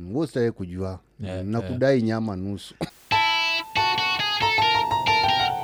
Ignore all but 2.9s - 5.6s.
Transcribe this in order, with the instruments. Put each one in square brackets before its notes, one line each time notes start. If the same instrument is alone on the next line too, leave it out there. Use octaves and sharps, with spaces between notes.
[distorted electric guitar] E4 [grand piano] A5
[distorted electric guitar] F#4 [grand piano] A5
[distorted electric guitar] F#4
G#4
[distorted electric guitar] A4 [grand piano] A#5
[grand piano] A5
[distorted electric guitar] A#4
[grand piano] A#5
A#5
[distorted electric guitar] A#4 [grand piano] A5
[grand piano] G5
[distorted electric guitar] A#4
[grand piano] F#5